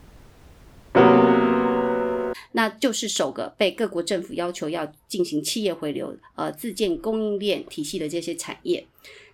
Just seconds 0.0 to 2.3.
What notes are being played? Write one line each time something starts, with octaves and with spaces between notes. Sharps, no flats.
C3 F#3 A#3 B3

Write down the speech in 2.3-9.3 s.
那就是首个被各国政府要求要进行企业回流呃自建供应链体系的这些产业。